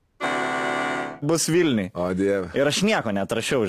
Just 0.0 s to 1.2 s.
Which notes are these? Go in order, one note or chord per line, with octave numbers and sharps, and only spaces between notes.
D2 C3 E3 D4 F#4 F#5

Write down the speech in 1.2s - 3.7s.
bus Vilniui. O dieve. Ir aš nieko netrašiau,